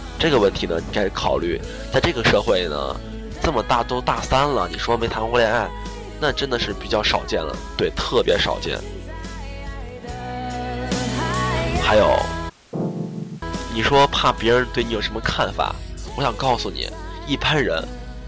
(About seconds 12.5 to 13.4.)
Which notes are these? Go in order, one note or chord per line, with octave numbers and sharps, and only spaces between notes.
B2 D3 D#3 F3 G3 A3